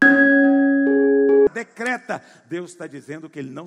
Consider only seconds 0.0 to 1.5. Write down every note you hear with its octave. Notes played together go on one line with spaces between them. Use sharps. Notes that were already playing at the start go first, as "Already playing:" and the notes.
C#4 G#6
C#4
G#4
G#4